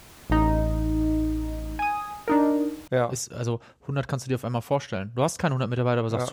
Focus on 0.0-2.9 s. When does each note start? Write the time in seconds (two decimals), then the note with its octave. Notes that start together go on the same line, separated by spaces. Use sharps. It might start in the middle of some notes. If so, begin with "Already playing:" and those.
0.30 A1 D#4
1.79 G#5 D#6
2.28 D4 D#4 A#4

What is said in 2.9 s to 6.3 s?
Ja. Ist, also 100 kannst du dir auf einmal vorstellen. Du hast keine 100 Mitarbeiter, aber sagst ja.